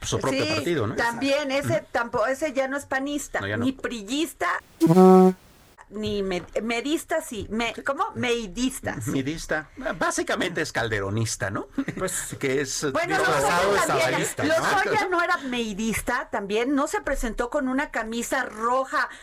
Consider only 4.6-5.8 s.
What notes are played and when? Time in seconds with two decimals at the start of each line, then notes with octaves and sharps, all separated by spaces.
4.81 E4
4.88 E3
4.94 F#3